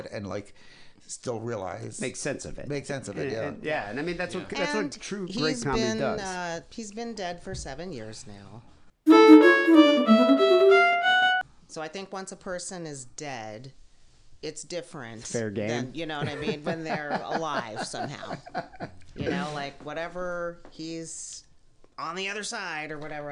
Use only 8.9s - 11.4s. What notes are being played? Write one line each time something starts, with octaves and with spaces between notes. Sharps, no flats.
D#4
E4 A4
D#4
F4 C#5
E4
D#4 D5
D4
B3
A3 E5
B3
C#4
G4 E5
F#4
G4
F5
F#5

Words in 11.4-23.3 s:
So I think once a person is dead, it's different. Fair game. Than, you know what I mean? When they're alive somehow. You know, like whatever he's on the other side or whatever.